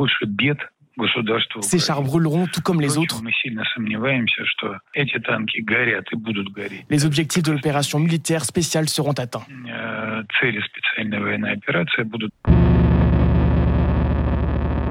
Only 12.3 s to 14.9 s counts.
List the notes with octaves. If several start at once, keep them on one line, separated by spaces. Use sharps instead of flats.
A1 D2 B2 F3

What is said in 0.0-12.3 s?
Ces chars brûleront tout comme les autres. Les objectifs de l'opération militaire spéciale seront atteints.